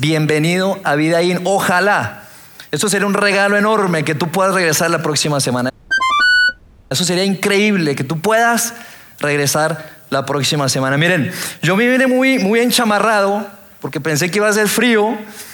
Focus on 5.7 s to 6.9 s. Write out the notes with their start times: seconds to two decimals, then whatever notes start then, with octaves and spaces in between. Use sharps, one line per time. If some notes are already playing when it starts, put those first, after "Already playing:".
5.91 G6
6.01 C6
6.10 D6
6.20 F#6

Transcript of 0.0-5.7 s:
Bienvenido a Vidaín. Ojalá eso sería un regalo enorme que tú puedas regresar la próxima semana.